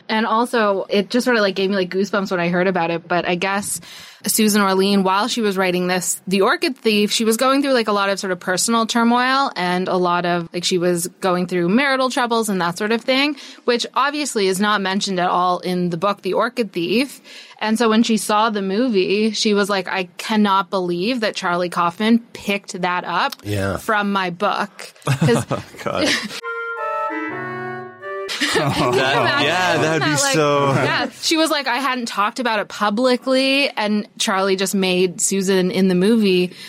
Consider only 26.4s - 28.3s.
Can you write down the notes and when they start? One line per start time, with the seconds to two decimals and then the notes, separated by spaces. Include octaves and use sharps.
26.43 A#4 C6
26.77 A4 D5 D#5 A5 A#5 E6
27.10 D#4 E4 A4
27.30 A2 C3 A#3 F#4
28.01 G4 D5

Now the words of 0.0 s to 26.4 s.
And also, it just sort of like gave me like goosebumps when I heard about it. But I guess Susan Orlean, while she was writing this, The Orchid Thief, she was going through like a lot of sort of personal turmoil and a lot of like she was going through marital troubles and that sort of thing, which obviously is not mentioned at all in the book, The Orchid Thief. And so when she saw the movie, she was like, I cannot believe that Charlie Kaufman picked that up Yeah. from my book. 'Cause oh, God.